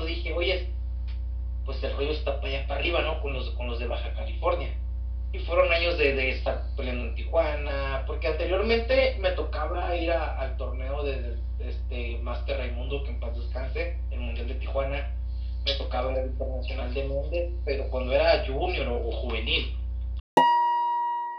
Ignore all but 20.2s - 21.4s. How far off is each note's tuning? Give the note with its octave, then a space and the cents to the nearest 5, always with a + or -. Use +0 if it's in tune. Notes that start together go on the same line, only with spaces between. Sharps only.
A#5 +40